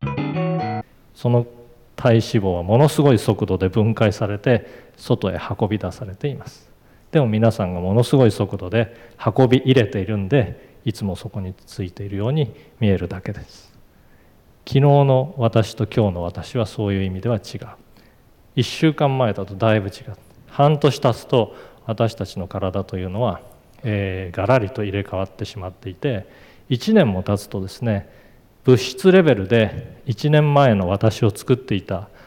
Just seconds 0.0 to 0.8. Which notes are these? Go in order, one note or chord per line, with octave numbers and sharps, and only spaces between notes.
C#2 B4
D3 G3 C4 D4 G#4
E3 F#4 C#5
A2 E4 A#4 F#5